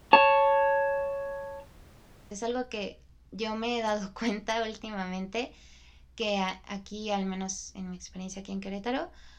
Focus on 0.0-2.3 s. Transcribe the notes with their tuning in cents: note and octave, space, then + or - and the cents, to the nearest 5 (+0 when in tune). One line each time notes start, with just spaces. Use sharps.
C#5 +0 A5 +0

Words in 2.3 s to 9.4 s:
Es algo que yo me he dado cuenta últimamente, que aquí, al menos en mi experiencia aquí en Querétaro,